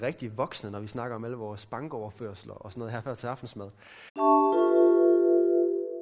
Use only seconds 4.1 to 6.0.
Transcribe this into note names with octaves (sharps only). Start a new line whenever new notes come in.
D4 G4 E5 A5 C#6
F4 G4 A4 B4 E5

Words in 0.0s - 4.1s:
rigtig voksne, når vi snakker om alle vores bankoverførsler og sådan noget her før til aftensmad.